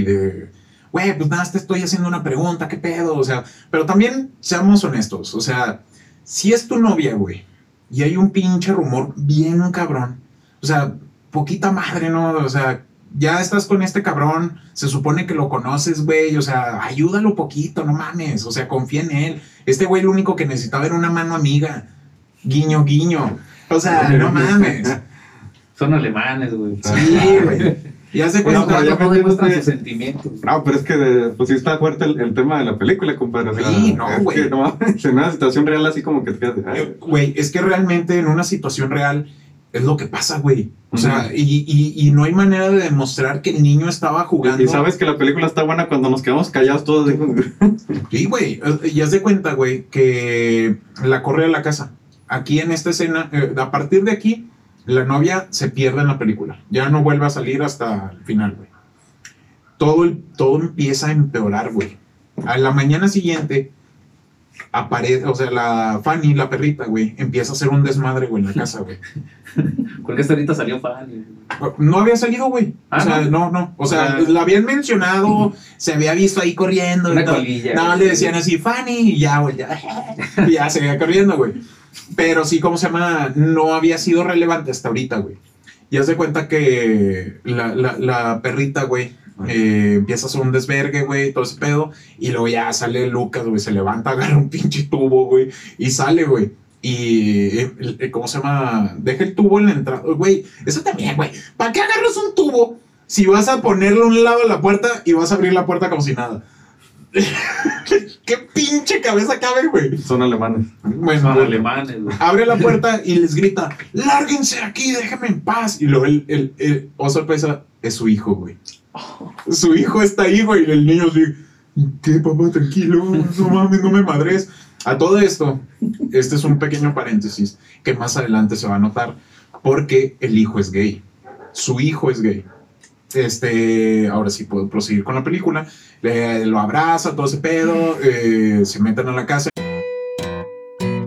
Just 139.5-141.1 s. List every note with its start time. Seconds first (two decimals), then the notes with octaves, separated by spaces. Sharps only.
139.57 F2 F3 B4
140.18 F2 F3
140.80 A#2 F#3 B4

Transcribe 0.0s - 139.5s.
de, güey, pues nada, te estoy haciendo una pregunta, ¿qué pedo? O sea, pero también seamos honestos, o sea, si es tu novia, güey, y hay un pinche rumor bien cabrón, o sea, poquita madre, ¿no? O sea, ya estás con este cabrón, se supone que lo conoces, güey, o sea, ayúdalo poquito, no mames, o sea, confía en él. Este güey lo único que necesitaba era una mano amiga, guiño, guiño, o sea, no mames. Son alemanes, güey. Sí, güey. Ya se Bueno, cuenta. pero ya no demuestran sus sentimientos. No, pero es que de- pues sí está fuerte el, el tema de la película, compadre. Sí, no, es güey. que no en una situación real así como que te de, Güey, es que realmente en una situación real es lo que pasa, güey. O sea, y, y- y no hay manera de demostrar que el niño estaba jugando. Y sabes que la película está buena cuando nos quedamos callados todos. digo, Sí, güey. eh, Ya se cuenta, güey, que la corre a la casa. Aquí en esta escena, eh, a partir de aquí, la novia se pierde en la película. Ya no vuelve a salir hasta el final, güey. Todo, el- todo empieza a empeorar, güey. A la mañana siguiente, aparece, o sea, la Fanny, la perrita, güey, empieza a hacer un desmadre, güey, en la casa, güey. Porque esta ahorita salió fan. No había salido, güey. Ah, o sea, ¿no? no, no. O sea, O sea- la habían mencionado, se había visto ahí corriendo. Una colilla, güey. le decían así, Fanny, y ya, güey, ya. ya seguía corriendo, güey. Pero sí, ¿cómo se llama? No había sido relevante hasta ahorita, güey. Ya se cuenta que la, la, la perrita, güey, eh, empieza a hacer un desvergue, güey, todo ese pedo. Y luego ya sale Lucas, güey, se levanta, agarra un pinche tubo, güey, y sale, güey. Y, eh, eh, ¿cómo se llama? Deja el tubo en la entrada. Güey, eso también, güey. ¿Para qué agarras un tubo si vas a ponerlo a un lado de la puerta y vas a abrir la puerta como si nada? ¿Qué pinche cabeza cabe, güey? Son alemanes. Bueno, Son alemanes, güey. abre la puerta y les grita, lárguense aquí, déjenme en paz. Y luego el, el, el- oh sorpresa, es su hijo, güey. Su hijo está ahí, güey, y el niño así, ¿qué, papá? Tranquilo, no mames, no me madres. A todo esto, este es un pequeño paréntesis que más adelante se va a notar, porque el hijo es gay. Su hijo es gay. Este, ahora sí puedo proseguir con la película. Le- lo abraza, todo ese pedo. eh, se meten a la casa,